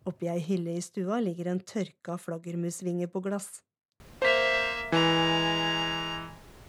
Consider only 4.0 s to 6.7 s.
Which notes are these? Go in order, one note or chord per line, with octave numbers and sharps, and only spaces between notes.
A#3 C5 E5 B6
E3 G#3 A#5